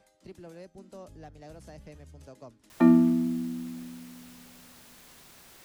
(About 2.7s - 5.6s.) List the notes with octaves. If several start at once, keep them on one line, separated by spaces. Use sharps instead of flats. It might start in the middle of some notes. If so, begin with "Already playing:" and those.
F3 B3 E4